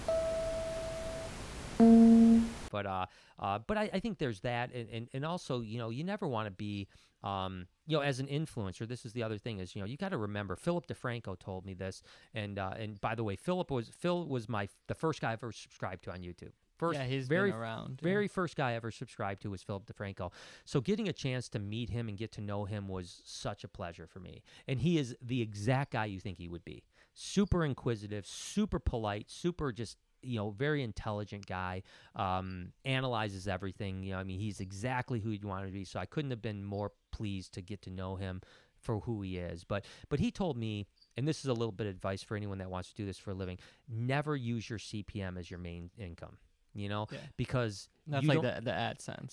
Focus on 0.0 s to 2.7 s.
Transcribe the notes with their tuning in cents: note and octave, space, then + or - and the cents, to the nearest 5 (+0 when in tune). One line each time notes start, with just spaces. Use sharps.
E5 -20
A#3 -35